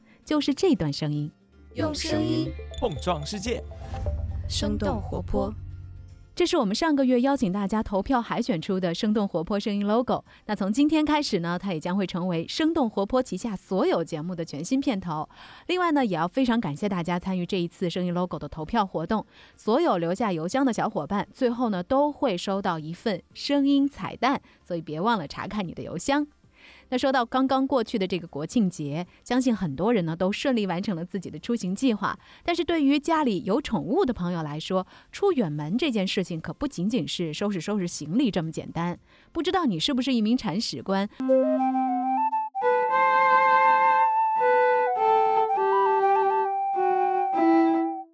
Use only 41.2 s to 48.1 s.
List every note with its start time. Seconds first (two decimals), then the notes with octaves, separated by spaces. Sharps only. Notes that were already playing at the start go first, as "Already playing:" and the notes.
Already playing: C4
41.29 C5
41.43 D#5
41.59 G5
41.74 G5
41.88 F#5
42.03 G5
42.17 A5
42.32 A5
42.55 G5
42.62 B4 A5
42.91 C5
44.39 B4
44.87 F#5
44.97 A4 G5
45.48 G5
45.57 G4 A5
45.72 B5
45.86 A5
46.02 G5
46.16 A5
46.23 G5
46.30 A5
46.45 G5
46.76 F#4
47.34 E4